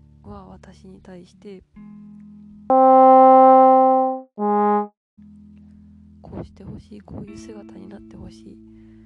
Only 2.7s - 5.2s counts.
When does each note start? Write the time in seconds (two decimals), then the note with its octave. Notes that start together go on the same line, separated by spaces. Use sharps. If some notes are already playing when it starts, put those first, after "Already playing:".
Already playing: C4
4.39 G#3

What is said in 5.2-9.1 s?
こうしてほしいこういう姿になってほし